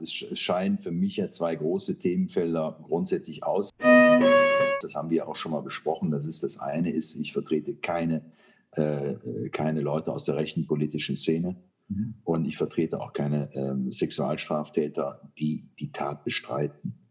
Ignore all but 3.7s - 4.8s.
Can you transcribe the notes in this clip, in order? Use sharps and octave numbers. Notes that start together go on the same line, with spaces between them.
B3 D#5
C#5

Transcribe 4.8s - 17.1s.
Das haben wir auch schon mal besprochen. Das ist das eine ist, ich vertrete keine, äh, keine Leute aus der rechten politischen Szene. Mhm. Und ich vertrete auch keine ähm, Sexualstraftäter, die die Tat bestreiten.